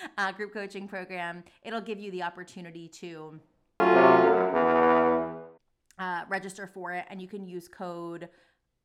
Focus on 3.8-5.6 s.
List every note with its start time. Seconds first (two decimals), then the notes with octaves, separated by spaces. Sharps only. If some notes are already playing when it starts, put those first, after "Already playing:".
Already playing: F#3 A3 C#4 F4 A4
3.93 C3
4.23 F#2
4.53 E2